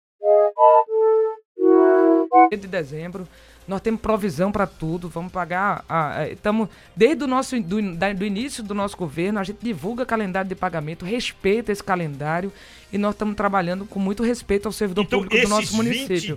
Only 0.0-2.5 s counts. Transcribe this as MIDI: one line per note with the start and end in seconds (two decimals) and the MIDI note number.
0.23 0.45 68
0.23 0.45 75
0.23 0.45 77
0.57 0.79 70
0.57 0.79 75
0.57 0.79 81
0.57 0.79 83
0.87 1.33 69
1.58 2.21 64
1.58 2.21 66
1.58 2.21 70
2.32 2.43 64
2.32 2.43 71
2.32 2.43 78
2.32 2.43 84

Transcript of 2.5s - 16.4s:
de dezembro, nós temos provisão para tudo, vamos pagar. Estamos desde o nosso do, da, do, início do nosso governo, a gente divulga calendário de pagamento, respeita esse calendário e nós estamos trabalhando com muito respeito ao servidor então, público do nosso município.